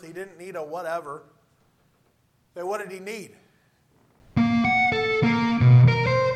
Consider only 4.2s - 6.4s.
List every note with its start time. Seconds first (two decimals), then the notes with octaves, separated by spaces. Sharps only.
4.37 A#3
4.65 F#5
4.92 A4
5.23 A#3
5.61 B2
5.88 A#4
6.07 C5